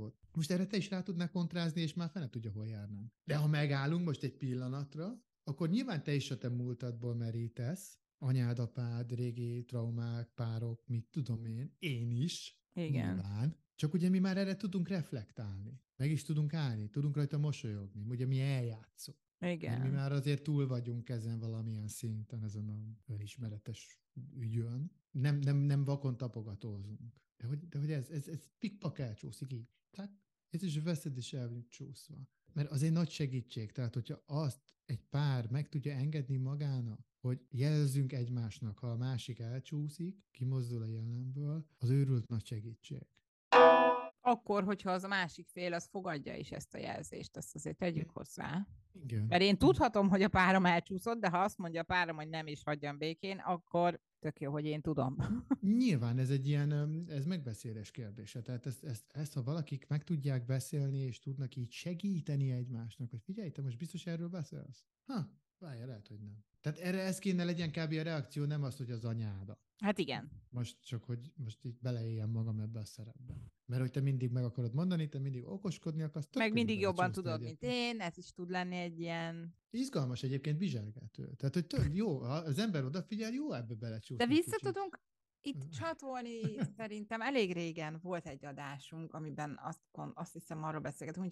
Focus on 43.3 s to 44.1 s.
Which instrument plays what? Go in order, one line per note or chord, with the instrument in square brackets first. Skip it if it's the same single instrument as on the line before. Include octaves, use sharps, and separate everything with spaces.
[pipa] C3 E3 B3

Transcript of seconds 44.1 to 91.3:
akkor, hogyha az a másik fél, az fogadja is ezt a jelzést, azt azért tegyük hozzá. Igen. Mert én tudhatom, hogy a párom elcsúszott, de ha azt mondja a párom, hogy nem is hagyjam békén, akkor tök jó, hogy én tudom. Nyilván ez egy ilyen, ez megbeszélés kérdése. Tehát ezt, ezt, ezt, ha valakik meg tudják beszélni, és tudnak így segíteni egymásnak, hogy figyelj, te most biztos erről beszélsz? Ha, várja, lehet, hogy nem. Tehát erre ez kéne legyen kb. a reakció, nem az, hogy az anyáda. Hát igen. Most csak, hogy most így beleéljem magam ebbe a szerepbe. Mert hogy te mindig meg akarod mondani, te mindig okoskodni akarsz. Meg mindig jobban tudod, mint én, ez is tud lenni egy ilyen... Izgalmas egyébként bizsergető. Tehát, hogy tök, jó, ha az ember odafigyel, jó ebbe belecsúszni. De vissza kicsit. tudunk itt csatolni szerintem elég régen volt egy adásunk, amiben azt, azt hiszem arról beszélgetünk,